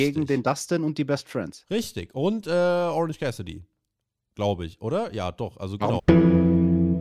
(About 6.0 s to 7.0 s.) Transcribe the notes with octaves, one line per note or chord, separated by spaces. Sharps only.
F2 E3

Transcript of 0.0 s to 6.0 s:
gegen den Dustin und die Best Friends. Richtig. Und äh, Orange Cassidy. Glaube ich, oder? Ja, doch. Also Warum genau.